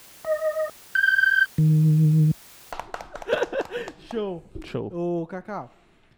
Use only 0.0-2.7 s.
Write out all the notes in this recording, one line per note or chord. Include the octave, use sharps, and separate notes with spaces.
D#5
G6
D#3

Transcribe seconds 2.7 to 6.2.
Show. Show. Ô, Kaká,